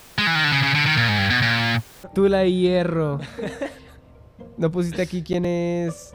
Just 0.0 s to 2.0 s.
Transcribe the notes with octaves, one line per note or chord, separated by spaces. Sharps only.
G#3
E3
D#3
D3
C#3
C#3
D3
D#3
A#2
G#2
G2
B2
A#2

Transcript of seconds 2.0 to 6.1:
Tula de Hierro. No pusiste aquí quién es.